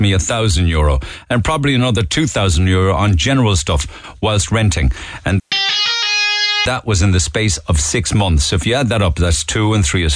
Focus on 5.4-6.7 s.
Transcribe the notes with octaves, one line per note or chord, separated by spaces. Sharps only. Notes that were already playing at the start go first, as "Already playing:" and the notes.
G4
G#4
A#4
G#4